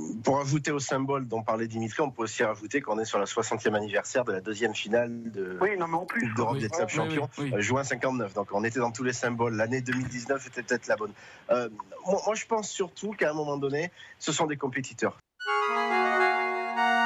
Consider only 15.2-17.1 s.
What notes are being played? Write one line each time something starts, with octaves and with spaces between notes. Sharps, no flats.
F#6
G#4 C#6 F6
B5 D#6
A#3
G#5 B5
F#4 F5 G#5
D#5 F#5
F#4
F5 G#5
A#3
A#3
A#3 F#5 A#5